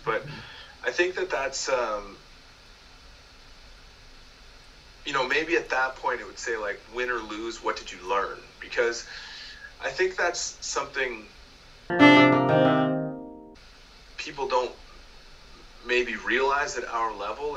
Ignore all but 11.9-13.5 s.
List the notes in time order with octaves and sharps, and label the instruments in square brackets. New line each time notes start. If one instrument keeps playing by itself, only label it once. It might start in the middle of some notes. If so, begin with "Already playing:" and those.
Already playing: [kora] F3 A#3
[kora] C3 [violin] D4
[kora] C3
A#3
[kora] D#3 [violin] C4
[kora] C3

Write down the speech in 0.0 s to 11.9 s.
But I think that that's, um, you know, maybe at that point it would say like win or lose, what did you learn? Because I think that's something